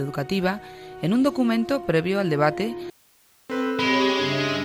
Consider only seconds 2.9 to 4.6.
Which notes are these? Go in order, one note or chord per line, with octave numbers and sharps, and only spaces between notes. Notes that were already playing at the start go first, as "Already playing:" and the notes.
C4 A4 B4
G#3 C4 G4 C#5 B5
G2 C#3 D4 E5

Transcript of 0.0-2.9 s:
Educativa en un documento previo al debate